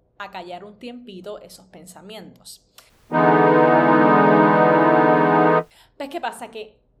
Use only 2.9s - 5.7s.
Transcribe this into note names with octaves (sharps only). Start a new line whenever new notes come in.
D3 E3 G#3 B3 D#4